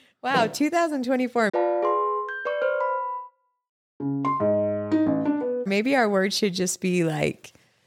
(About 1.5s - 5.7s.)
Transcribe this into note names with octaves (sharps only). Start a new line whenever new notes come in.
F4 B4 D5 F5 A5
G#4 B4 C6
G6
B4 D5 C#6
B4 C5 F6
B5
C#3
C6
G#2
D#4
A1
D4
B3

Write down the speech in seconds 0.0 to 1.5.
Wow, 2024.